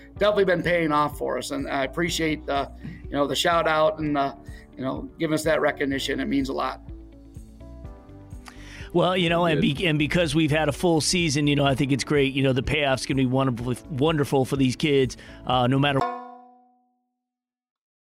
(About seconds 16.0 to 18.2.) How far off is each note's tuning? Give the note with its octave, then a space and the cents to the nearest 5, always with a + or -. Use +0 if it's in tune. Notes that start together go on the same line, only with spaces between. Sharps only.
B3 +5 F4 +40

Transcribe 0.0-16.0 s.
definitely been paying off for us. And I appreciate the, you know, the shout out and you know, giving us that recognition. It means a lot. Well, you know, and, be, and because we've had a full season, you know, I think it's great. You know, the payoff's going to be wonderful, wonderful for these kids, uh, no matter